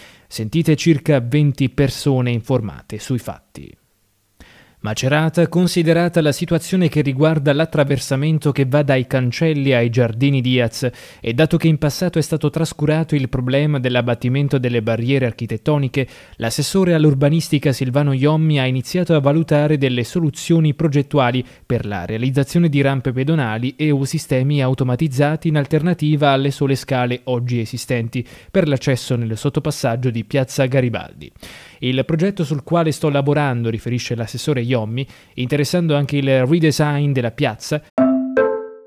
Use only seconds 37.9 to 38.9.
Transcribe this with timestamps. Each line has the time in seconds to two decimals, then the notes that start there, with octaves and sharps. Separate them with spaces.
37.98 C4 E5
38.37 A4 C5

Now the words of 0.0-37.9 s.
Sentite circa 20 persone informate sui fatti. Macerata, considerata la situazione che riguarda l'attraversamento che va dai cancelli ai giardini Diaz e dato che in passato è stato trascurato il problema dell'abbattimento delle barriere architettoniche, l'assessore all'urbanistica Silvano Iommi ha iniziato a valutare delle soluzioni progettuali per la realizzazione di rampe pedonali e o sistemi automatizzati in alternativa alle sole scale oggi esistenti per l'accesso nel sottopassaggio di Piazza Garibaldi. Il progetto sul quale sto lavorando, riferisce l'assessore Iommi, interessando anche il redesign della piazza,